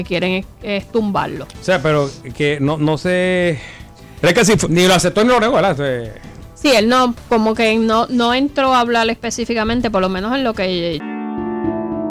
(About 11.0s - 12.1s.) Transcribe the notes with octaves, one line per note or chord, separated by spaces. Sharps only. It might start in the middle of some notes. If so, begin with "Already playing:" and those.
Already playing: A3 D4 F#4 A#4
F4
E4
D#4